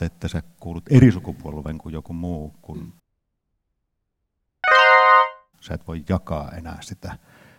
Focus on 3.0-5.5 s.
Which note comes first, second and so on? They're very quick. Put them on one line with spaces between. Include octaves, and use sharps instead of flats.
F#5 D#5 C5 C6 A#5